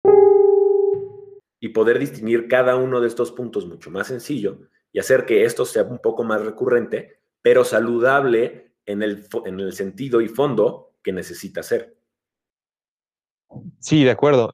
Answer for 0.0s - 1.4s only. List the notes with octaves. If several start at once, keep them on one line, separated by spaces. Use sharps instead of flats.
G4 G#4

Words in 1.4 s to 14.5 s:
y poder distinguir cada uno de estos puntos mucho más sencillo y hacer que esto sea un poco más recurrente pero saludable en el, en el sentido y fondo que necesita ser. Sí, de acuerdo.